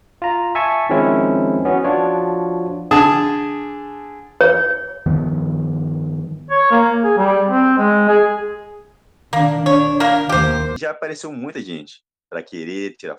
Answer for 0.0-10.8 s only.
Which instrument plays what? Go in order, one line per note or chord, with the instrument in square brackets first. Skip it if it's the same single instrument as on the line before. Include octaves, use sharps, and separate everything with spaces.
[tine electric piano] F4 A#5
E5 G#5 A5 C#6
D#3 F3 G#3 C4 C#4 E4
B3 C#4 F#4
F3 D4 F4 F#4 C#5
[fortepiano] D3 G#4 A5 D#6
[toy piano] C#5
[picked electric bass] G2 D#3 F3 B3
[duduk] C#5
A#3
G#4
G3
C4
G#3
G#4
[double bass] D#3 D4 [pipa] A#3
[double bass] D4 [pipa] C#5
[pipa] A#3 A#4
[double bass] D#2 A#3 [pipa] G4 C5